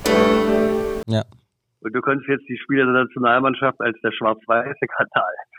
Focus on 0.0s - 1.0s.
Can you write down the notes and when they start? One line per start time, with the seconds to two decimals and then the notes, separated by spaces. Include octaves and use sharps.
0.05 A2 G3 A3 D4 B4 D5
0.47 A3 G4 D5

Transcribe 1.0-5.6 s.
Ja. Und du könntest jetzt die Spiele der Nationalmannschaft als der schwarz-weiße Kanal